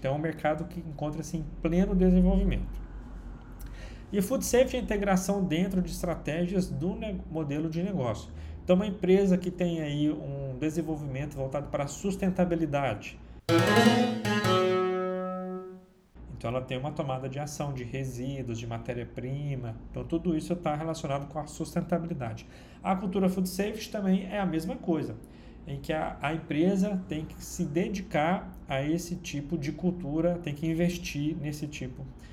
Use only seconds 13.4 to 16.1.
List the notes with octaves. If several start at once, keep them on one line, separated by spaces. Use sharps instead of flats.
E3
F#3
G#3
A#3
B3
G#3
F#3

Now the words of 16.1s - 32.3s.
então ela tem uma tomada de ação de resíduos, de matéria-prima. Então tudo isso está relacionado com a sustentabilidade. A cultura food safety também é a mesma coisa, em que a, a empresa tem que se dedicar a esse tipo de cultura, tem que investir nesse tipo